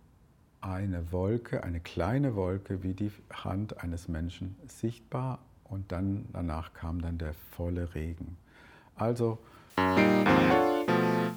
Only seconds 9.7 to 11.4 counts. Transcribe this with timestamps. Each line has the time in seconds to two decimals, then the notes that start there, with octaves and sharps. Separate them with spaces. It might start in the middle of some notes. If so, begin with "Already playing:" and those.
9.77 F#2
9.96 A#2 G3 D#4 C7 D7
10.26 D#2 G#2 F3 C4
10.50 D4 F4 A4 C#5 F#5
10.88 B2 F3 A3